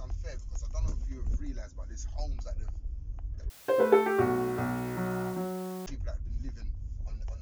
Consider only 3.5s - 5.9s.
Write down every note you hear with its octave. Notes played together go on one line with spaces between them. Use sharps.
C5
A3 B4
A4
G4
B1 F#4
B1
F#3
F#3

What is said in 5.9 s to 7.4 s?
people that have been living on on,